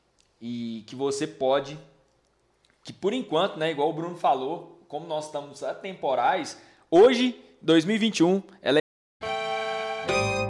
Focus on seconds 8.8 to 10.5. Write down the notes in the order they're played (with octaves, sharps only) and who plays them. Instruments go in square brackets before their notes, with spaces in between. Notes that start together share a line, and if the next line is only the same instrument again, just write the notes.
[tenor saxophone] A3 [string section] G5
[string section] G#1 A2 [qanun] G3 [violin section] C5 D#6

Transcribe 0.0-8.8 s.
E que você pode que por enquanto, né, igual o Bruno falou, como nós estamos atemporais, hoje, 2021, ela